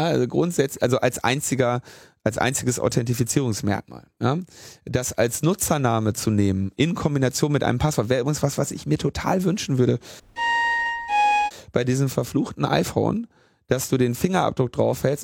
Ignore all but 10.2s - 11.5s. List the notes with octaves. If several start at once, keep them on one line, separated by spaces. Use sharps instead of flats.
A#5
G#5